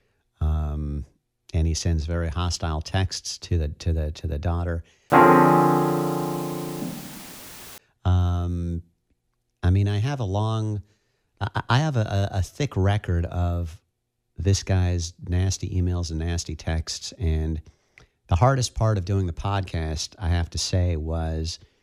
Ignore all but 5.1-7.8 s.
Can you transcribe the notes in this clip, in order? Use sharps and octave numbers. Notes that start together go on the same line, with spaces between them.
D3 F3 C4 C#4 G#4 A#4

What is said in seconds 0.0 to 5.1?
Um, and he sends very hostile texts to the to the to the daughter.